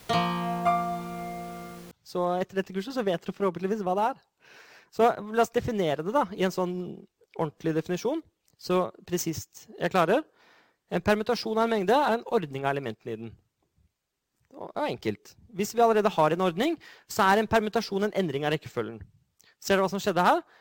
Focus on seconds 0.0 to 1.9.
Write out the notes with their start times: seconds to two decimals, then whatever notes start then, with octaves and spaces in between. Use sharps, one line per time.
0.09 F3 A#3
0.65 F5 D6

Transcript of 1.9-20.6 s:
Så etter dette kurset så vet dere forhåpentligvis hva det er. Så la oss definere det da, i en sånn ordentlig definisjon. Så presist jeg klarer. En permutasjon av en mengde er en ordning av elementene i den. Er enkelt. Hvis vi allerede har en ordning, så er en permutasjon en endring av rekkefølgen. Ser dere hva som skjedde her?